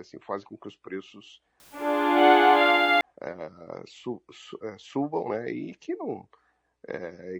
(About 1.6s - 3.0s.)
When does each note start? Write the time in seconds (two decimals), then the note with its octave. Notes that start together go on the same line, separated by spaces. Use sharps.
1.79 D4 F4 G#4
2.17 F#5
2.57 F5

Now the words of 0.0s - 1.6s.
assim, fazem com que os preços